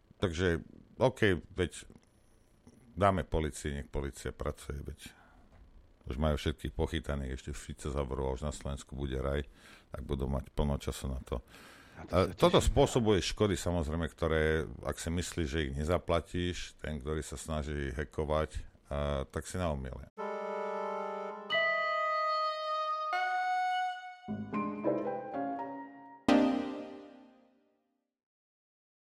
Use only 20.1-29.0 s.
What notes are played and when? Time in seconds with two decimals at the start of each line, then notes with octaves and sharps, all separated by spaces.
20.18 G3 G#3 A4
21.50 D#5 E5 B6 F#7
23.13 F#5
24.28 G#1
24.52 G#3 D4 C6 D7
24.83 D#4 E4 A4 B4 C5 E5
25.05 B4 G5
25.34 C#4 F5
25.59 A#5
26.28 A#3 C4 D4 G4 D#5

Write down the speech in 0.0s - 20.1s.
takže, OK, veď dáme policii, nech policia pracuje, veď už majú všetkých pochytaných, ešte Fice zavrú, už na Slovensku bude raj, tak budú mať plno času na to. A toto spôsobuje škody samozrejme, ktoré, ak si myslíš, že ich nezaplatíš, ten, ktorý sa snaží hekovať, a, tak si naumiele.